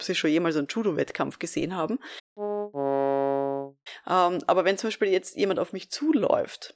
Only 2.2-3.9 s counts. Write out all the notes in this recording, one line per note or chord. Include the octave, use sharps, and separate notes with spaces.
G#3
C#3